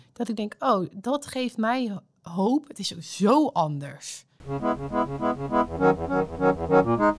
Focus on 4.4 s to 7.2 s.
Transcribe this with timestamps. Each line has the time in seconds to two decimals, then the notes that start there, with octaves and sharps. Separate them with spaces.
4.45 C#3
4.60 G#3 B3 E4
4.74 C#3
4.89 G#3 B3 E4
5.04 C#3
5.19 G#3 B3 E4
5.34 C#3
5.49 G#3 B3 E4
5.64 E2
5.78 D#3 F#3 C#4
5.93 E2
6.08 D#3 F#3 C#4
6.23 E2
6.38 D#3 F#3 C#4
6.53 E2
6.67 D#3 F#3 C#4
6.82 A#2
6.97 G#3 D#4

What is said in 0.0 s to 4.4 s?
Dat ik denk, oh, dat geeft mij hoop. Het is zo anders.